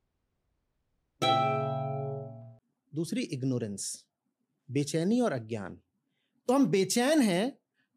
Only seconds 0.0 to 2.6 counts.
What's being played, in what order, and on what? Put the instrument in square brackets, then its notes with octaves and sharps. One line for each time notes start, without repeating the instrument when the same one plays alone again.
[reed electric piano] A#2 [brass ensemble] C#3 [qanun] E5 G5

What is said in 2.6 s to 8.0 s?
दूसरी इग्नोरेंस। बेचैनी और अज्ञान। तो हम बेचैन हैं